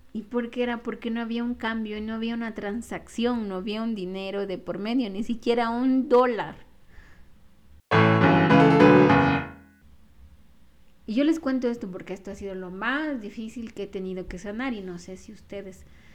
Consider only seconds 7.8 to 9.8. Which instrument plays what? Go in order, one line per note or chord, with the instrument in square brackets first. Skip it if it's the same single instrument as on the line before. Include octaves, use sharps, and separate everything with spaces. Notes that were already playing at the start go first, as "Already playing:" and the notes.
[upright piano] A1 A2 E3 A4 C#5
G1 F#2 E3
C#2 C#3 E3 B4
A4
A4
E1 D2 D3 F#3 B4
F#1 E2 C#3